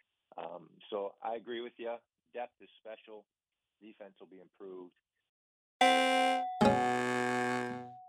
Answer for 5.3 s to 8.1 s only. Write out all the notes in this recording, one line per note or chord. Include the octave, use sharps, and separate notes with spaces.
C4 F#5
B2 G#3 C#4